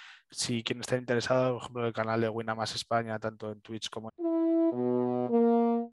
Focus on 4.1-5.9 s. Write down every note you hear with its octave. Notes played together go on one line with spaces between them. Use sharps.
E4
B2
A#3